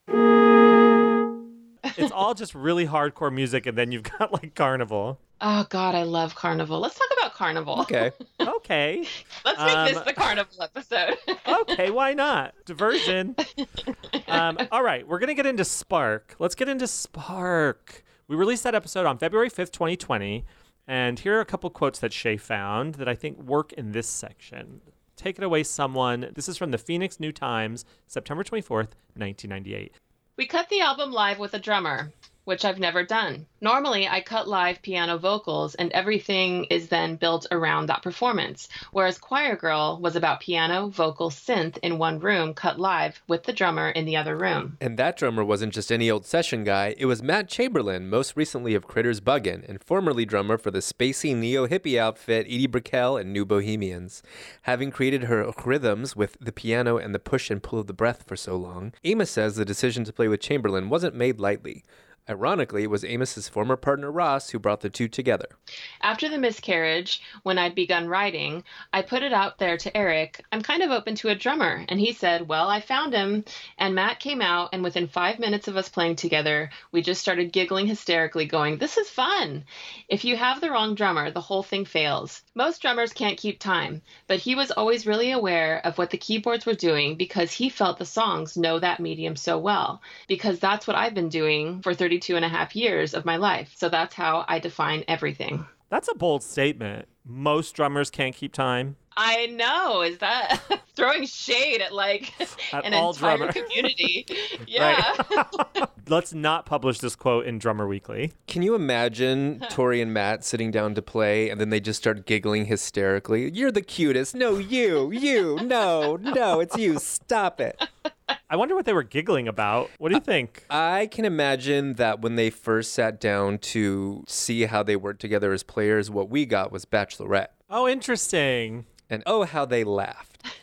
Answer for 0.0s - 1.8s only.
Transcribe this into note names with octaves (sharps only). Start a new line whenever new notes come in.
A#3 G#4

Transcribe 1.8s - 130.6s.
a, it's all just really hardcore music and then you've got like Carnival. Oh God, I love Carnival. Let's talk about Carnival. Okay. Okay. Let's make this Um, the Carnival episode. okay, why not? Diversion. Um, all right, we're going to get into Spark. Let's get into Spark. We released that episode on February 5th, 2020. And here are a couple quotes that Shay found that I think work in this section. Take it away, someone. This is from the Phoenix New Times, September 24th, 1998. We cut the album live with a drummer, which I've never done. Normally, I cut live piano vocals and everything is then built around that performance, whereas Choir Girl was about piano, vocal, synth in one room cut live with the drummer in the other room. And that drummer wasn't just any old session guy, it was Matt Chamberlain, most recently of Critters Buggin', and formerly drummer for the spacey neo hippie outfit Edie Brickell and New Bohemians. Having created her rhythms with the piano and the push and pull of the breath for so long, Amos says the decision to play with Chamberlain wasn't made lightly. Ironically, it was Amos's former partner Rosse who brought the two together. After the miscarriage, when I'd begun writing, I put it out there to Eric. I'm kind of open to a drummer. And he said, Well, I found him. And Matt came out, and within five minutes of us playing together, we just started giggling hysterically, going, This is fun. If you have the wrong drummer, the whole thing fails. Most drummers can't keep time, but he was always really aware of what the keyboards were doing because he felt the songs know that medium so well. Because that's what I've been doing for 32 and a half years of my life. So that's how I define everything. That's a bold statement. Most drummers can't keep time. I know. Is that throwing shade at like At an all entire drummer. community? Yeah. Let's not publish this quote in Drummer Weekly. Can you imagine Tori and Matt sitting down to play and then they just start giggling hysterically? You're the cutest. No, you, you, no, no, it's you. Stop it. I wonder what they were giggling about. What do you think? I can imagine that when they first sat down to see how they worked together as players, what we got was Bachelorette. Oh, interesting. And oh, how they laughed.